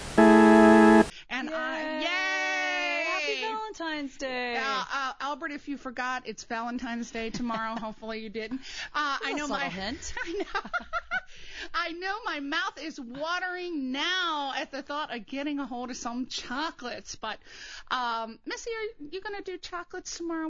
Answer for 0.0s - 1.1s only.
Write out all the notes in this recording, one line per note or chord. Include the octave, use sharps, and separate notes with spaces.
A3 E4 G#4